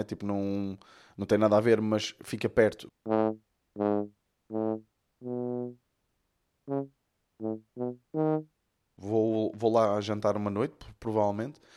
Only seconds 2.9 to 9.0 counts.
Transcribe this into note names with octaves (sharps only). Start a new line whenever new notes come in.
A2
G#2
A2
B2
C#3
A2
B2
D#3